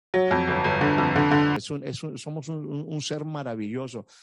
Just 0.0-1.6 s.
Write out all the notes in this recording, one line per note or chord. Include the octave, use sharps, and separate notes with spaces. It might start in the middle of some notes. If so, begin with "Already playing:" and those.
F#3
F2
G1
G1
D3
F2
D3
D3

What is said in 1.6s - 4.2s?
Es un, es somos un, un, ser maravilloso.